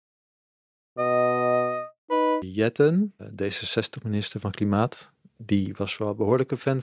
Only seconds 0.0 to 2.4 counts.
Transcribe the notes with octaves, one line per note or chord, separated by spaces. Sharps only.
B2 D#5
D#4 B4